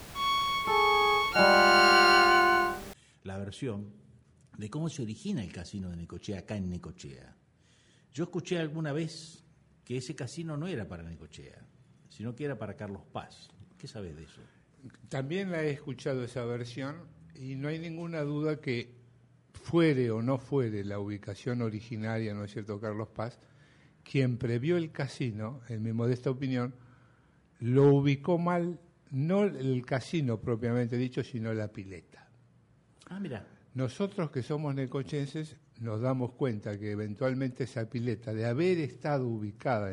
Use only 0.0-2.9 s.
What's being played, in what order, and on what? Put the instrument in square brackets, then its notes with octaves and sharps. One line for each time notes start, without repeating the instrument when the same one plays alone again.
[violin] C#6
[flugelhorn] G#4 [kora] A4 [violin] C#6
[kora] G3 G#3 [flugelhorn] F4 [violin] G4 F6 [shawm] F#5